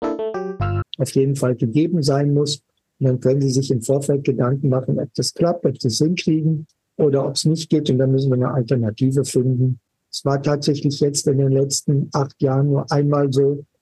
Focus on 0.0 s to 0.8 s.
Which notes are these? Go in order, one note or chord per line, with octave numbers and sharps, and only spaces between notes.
A#3 D4 E4 A4
A3
F#3 G4
G1 F4 E6 F6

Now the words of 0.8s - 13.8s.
auf jeden Fall gegeben sein muss. Und dann können Sie sich im Vorfeld Gedanken machen, ob das klappt, ob Sie es hinkriegen oder ob es nicht geht. Und dann müssen wir eine Alternative finden. Es war tatsächlich jetzt in den letzten acht Jahren nur einmal so,